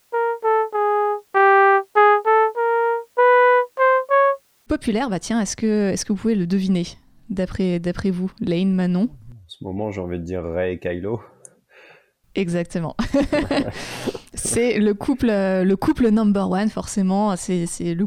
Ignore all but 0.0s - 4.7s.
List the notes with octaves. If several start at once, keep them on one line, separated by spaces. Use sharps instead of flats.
A#4
A4
G#4
G4
G#4
A4
A#4
B4
C5
C#5